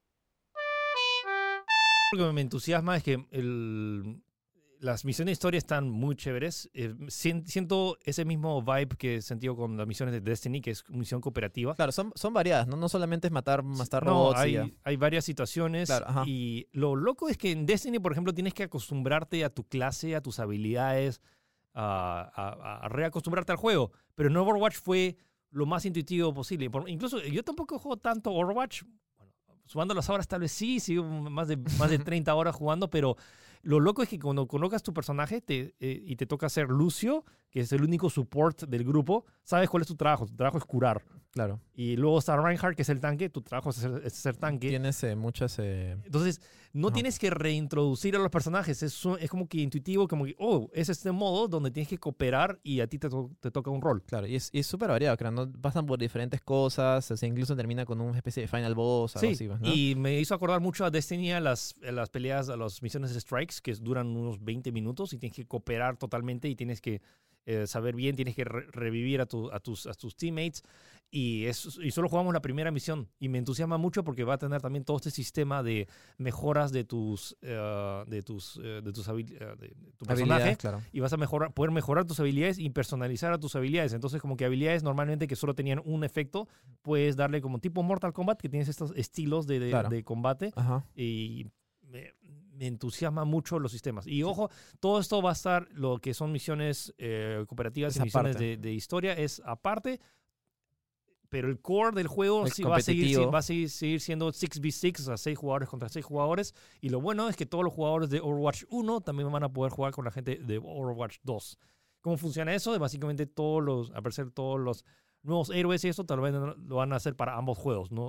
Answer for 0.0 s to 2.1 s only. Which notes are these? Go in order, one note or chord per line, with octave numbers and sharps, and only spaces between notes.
D5
B4
G4
A5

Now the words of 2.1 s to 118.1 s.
lo que me entusiasma es que el- las misiones de historia están muy chéveres. Eh, sien- siento ese mismo vibe que he sentido con las misiones de Destiny, que es misión cooperativa. Claro, son, son variadas, ¿no? No solamente es matar, matar No, robots y hay, ya. hay varias situaciones. Claro, y lo loco es que en Destiny, por ejemplo, tienes que acostumbrarte a tu clase, a tus habilidades, a, a- a reacostumbrarte al juego. Pero en Overwatch fue lo más intuitivo posible. Por- incluso yo tampoco juego tanto Overwatch. Bueno, sumando las horas tal vez sí, sigo más de, más de 30 horas jugando, pero lo loco es que cuando colocas tu personaje te, eh, y te toca ser Lucio, que es el único support del grupo, sabes cuál es tu trabajo. Tu trabajo es curar. Claro. Y luego está Reinhardt, que es el tanque. Tu trabajo es ser, es ser tanque. Tienes eh, muchas... eh, Entonces, no tienes que reintroducir a los personajes. Es, es como que intuitivo, como que, oh, es este modo donde tienes que cooperar y a ti te, to- te toca un rol. Claro, y es súper variado, creo, ¿no? Pasan por diferentes cosas, o sea, incluso termina con una especie de final boss, algo Sí, así, pues, ¿no? y me hizo acordar mucho a Destiny, a las, a las peleas, a las misiones de strikes, que duran unos 20 minutos y tienes que cooperar totalmente y tienes que eh, saber bien, tienes que re- revivir a, tu- a, tus, a tus teammates. Y, es, y solo jugamos la primera misión. Y me entusiasma mucho porque va a tener también todo este sistema de mejoras de tus, eh, de tus, eh, de tus habil- de tu personaje. Claro. y vas a mejorar, poder mejorar tus habilidades y personalizar a tus habilidades. Entonces, como que habilidades normalmente que solo tenían un efecto, puedes darle como tipo Mortal Kombat, que tienes estos estilos de, de- Claro. de combate Ajá. y me, me entusiasma mucho los sistemas. Y ojo, todo esto va a estar, lo que son misiones eh, cooperativas Es y misiones de, de historia es aparte. Pero el core del juego sí va, a seguir, va a seguir, seguir siendo 6v6, o sea, 6 jugadores contra 6 jugadores. Y lo bueno es que todos los jugadores de Overwatch 1 también van a poder jugar con la gente de Overwatch 2. ¿Cómo funciona eso? Básicamente todos los, aparecer todos los nuevos héroes y eso tal vez lo van a hacer para ambos juegos, ¿no?